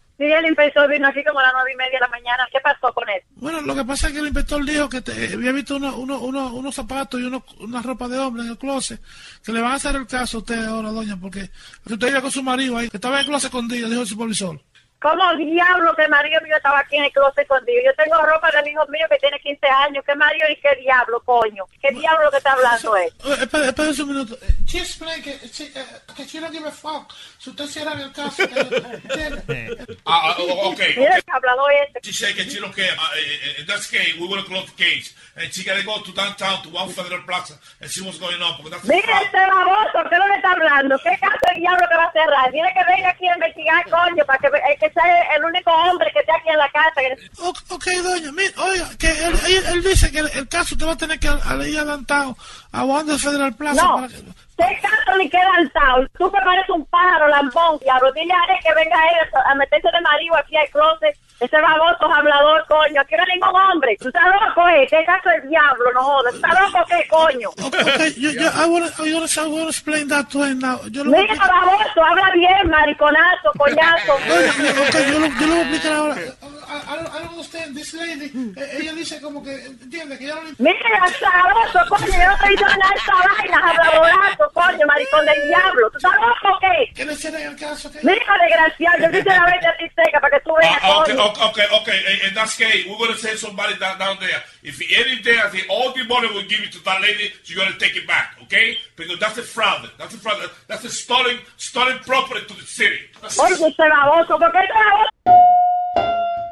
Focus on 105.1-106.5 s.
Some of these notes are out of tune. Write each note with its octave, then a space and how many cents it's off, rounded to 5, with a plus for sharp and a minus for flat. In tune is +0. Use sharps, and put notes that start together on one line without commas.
F5 +45
F5 -25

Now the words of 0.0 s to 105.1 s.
Sí, el inspector vino aquí como a las nueve y media de la mañana. ¿Qué pasó con él? Bueno, lo que pasa es que el inspector dijo que te- había visto uno- uno- uno- unos zapatos y una ropa de hombre en el closet. Que le van a hacer el caso a usted ahora, doña, porque que usted iba con su marido ahí, que estaba en el closet escondido, dijo el supervisor. ¿Cómo diablo que Mario mío estaba aquí en el closet escondido? Yo tengo ropa del hijo mío que tiene 15 años. ¿Qué Mario y qué diablo, coño? ¿Qué diablo lo que está hablando él? Eh, Espera, espera un minuto. Eh, She explained que, she, eh, que she don't give a fuck. Si usted hiciera el caso. Ah, uh, okay. Mira el hablador este. She said that she don't care. Uh, uh, in that case, we will close the case. And she gotta go to downtown to one Federal Plaza and see what's going on. That's Mira este baboso, ¿qué es lo que está hablando? ¿Qué caso de diablo que va a cerrar? Tiene que venir aquí a investigar, coño, para que, eh, que sea el único hombre que esté aquí en la casa. O- ok, doña, mira, oiga, que él, él- él dice que el, el caso te va a tener que ir adelantado a Wanda Federal Plaza. No, para que- ¿qué caso ni queda alzado? Tú pareces un pájaro, lambón, diablo. Dile a él que venga él a meterse de marido aquí al closet. Ese baboso hablador, coño. Aquí no hay ningún hombre. Tú estás loco, eh. ¿Qué caso del diablo? No jodas. ¿Estás loco qué, coño? Okay, yo, yo, I wanna, I wanna, I wanna explain that to him now. Yo lo voy a Mira, baboso, habla bien, mariconazo, coñazo. Oiga, ok, yo lo, yo lo voy a explicar ahora. I don't, I don't understand. This lady, eh, ella dice como que, entiende, que ya no le Mira, sabroso, coño, yo no te hice nada de esta vaina, habladorazo, coño, maricón del diablo. ¿Tú estás loco o qué? Que no se el caso. Que... Mira, desgraciado, yo quise la vez a ti seca para que tú veas, Ah, coño. okay, okay, okay, okay. In, that case, we're gonna send somebody down, down there. If any day I think all the money will give it to that lady, you gotta take it back, okay? Because that's a fraud. That's a fraud. That's a stolen, stolen property to the city.